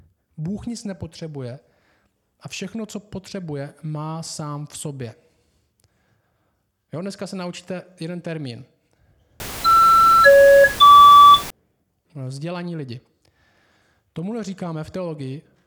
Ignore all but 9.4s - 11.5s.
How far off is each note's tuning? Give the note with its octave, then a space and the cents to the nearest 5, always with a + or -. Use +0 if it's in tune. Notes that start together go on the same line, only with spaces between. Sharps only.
E6 +30
C#5 +10
D6 -30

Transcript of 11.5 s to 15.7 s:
Vzdělaní lidi. Tomu říkáme v teologii